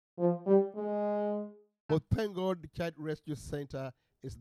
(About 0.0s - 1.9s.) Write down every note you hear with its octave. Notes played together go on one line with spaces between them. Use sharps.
F3
G3
G#3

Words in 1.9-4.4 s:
But thank God, the child rescue center is